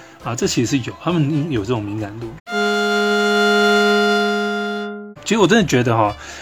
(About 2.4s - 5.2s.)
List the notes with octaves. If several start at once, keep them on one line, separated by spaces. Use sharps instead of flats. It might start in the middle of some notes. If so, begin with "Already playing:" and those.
G#3 F5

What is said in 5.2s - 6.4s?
其实我真的觉得哈，